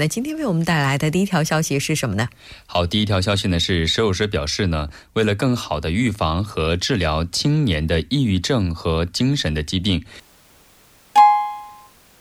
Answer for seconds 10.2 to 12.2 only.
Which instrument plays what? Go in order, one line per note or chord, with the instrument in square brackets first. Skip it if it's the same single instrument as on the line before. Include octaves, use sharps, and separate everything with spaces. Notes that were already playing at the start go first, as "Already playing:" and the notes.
[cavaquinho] G#5 C6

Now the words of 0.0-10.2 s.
那今天为我们带来的第一条消息是什么呢？好，第一条消息呢是首尔市表示呢，为了更好的预防和治疗青年的抑郁症和精神的疾病，